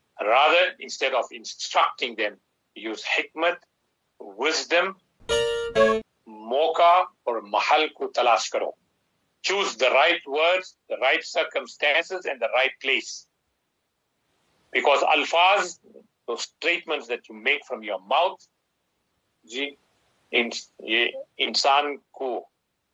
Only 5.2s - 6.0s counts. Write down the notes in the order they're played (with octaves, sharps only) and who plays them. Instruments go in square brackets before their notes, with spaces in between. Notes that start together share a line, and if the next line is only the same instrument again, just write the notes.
[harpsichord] A#4 D5 A#5
[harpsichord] A3 [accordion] C#5